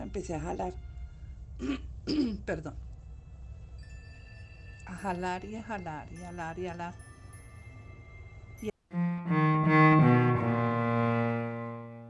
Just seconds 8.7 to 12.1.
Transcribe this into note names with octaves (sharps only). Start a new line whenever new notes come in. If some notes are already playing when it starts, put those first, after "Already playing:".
F3
D#3
D#3
B2
A#2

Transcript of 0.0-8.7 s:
empecé a jalar, perdón, a jalar y a jalar y a jalar y a jalar, y